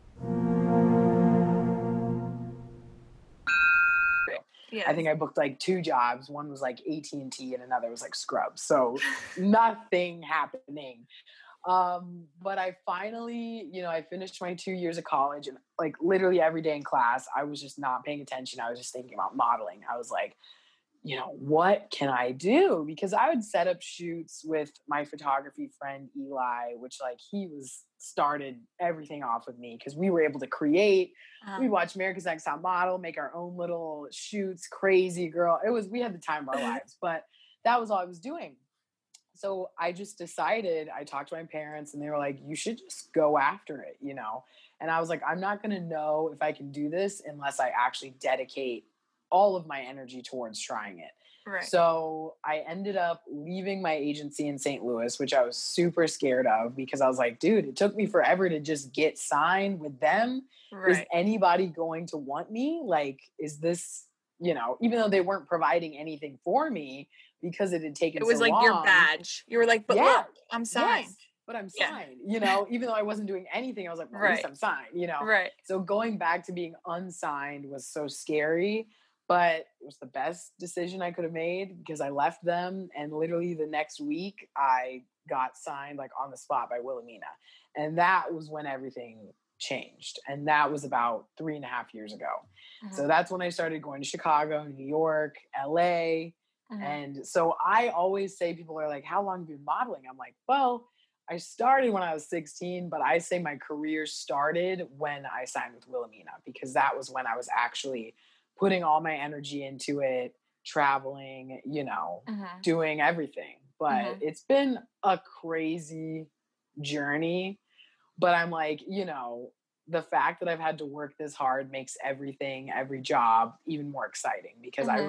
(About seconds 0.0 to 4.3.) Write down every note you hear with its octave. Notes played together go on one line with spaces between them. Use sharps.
B2 F3 A#3
F6 G6 D#7 E7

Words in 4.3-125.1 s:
Right. yeah. I think I booked like two jobs. One was like AT and T, and another was like Scrubs. So nothing happening. Um, but I finally, you know, I finished my two years of college, and like literally every day in class, I was just not paying attention. I was just thinking about modeling. I was like, you know, what can I do? Because I would set up shoots with my photography friend Eli, which like he was started everything off with me because we were able to create Um, we watched America's Next Top Model, make our own little shoots, crazy girl. It was we had the time of our lives, but that was all I was doing. So I just decided, I talked to my parents and they were like, you should just go after it, you know? And I was like, I'm not gonna know if I can do this unless I actually dedicate all of my energy towards trying it. right. So I ended up leaving my agency in St. Louis, which I was super scared of because I was like, dude, it took me forever to just get signed with them is anybody going to want me? Like, is this, you know, even though they weren't providing anything for me because it had taken It was so like your badge. You were like, but Yeah. look, I'm signed. Yes, but I'm Yeah. signed, you know, even though I wasn't doing anything, I was like, well, at least I'm signed, you know. Right. So going back to being unsigned was so scary, but it was the best decision I could have made because I left them and literally the next week I got signed like on the spot by Wilhelmina. And that was when everything changed. And that was about three and a half years ago. So that's when I started going to Chicago, New York, LA. Mhm. And so I always say people are like, How long have you been modeling? I'm like, Well, I started when I was 16, but I say my career started when I signed with Wilhelmina because that was when I was actually putting all my energy into it, traveling, you know, Mhm. doing everything. But Mhm. it's been a crazy journey. But I'm like, you know, the fact that I've had to work this hard makes everything, every job even more exciting because I Mhm.